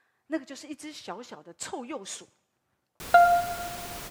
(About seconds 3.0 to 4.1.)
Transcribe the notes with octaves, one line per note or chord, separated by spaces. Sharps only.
F5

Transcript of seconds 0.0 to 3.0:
那个就是一只小小的臭鼬鼠。